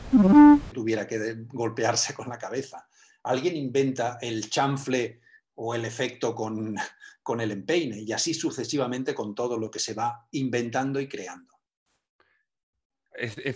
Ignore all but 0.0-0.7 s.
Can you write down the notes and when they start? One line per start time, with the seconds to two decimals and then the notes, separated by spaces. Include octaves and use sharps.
0.12 C4
0.18 G#3
0.23 F#3
0.28 G3
0.33 D4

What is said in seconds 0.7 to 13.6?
tuviera que golpearse con la cabeza. Alguien inventa el chanfle o el efecto con, con el empeine y así sucesivamente con todo lo que se va inventando y creando. Es,